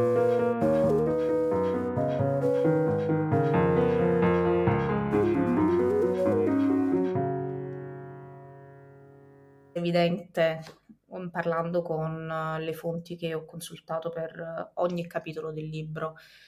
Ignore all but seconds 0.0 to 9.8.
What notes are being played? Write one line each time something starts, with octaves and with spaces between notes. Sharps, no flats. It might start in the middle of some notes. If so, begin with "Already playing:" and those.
Already playing: A#2 B4
A#3
A#3
D#2 C#5
D#2
G#4
A#4
D#4 B4
D#4
F#2
B3
C#3 D#5
C#3 C#5
C#4 B4
D#3
G#2
D#3
C#3 A#4
F2
B3
F3
F2
F3
C#2
G#3
G#2 G#4
F4
F3 C#4
B3
F#2 D#4
F4
B3 F#4
G#4
F#3 B4
C#5
G#2
A#4
C#4 D#4
F#4
F#3
C#3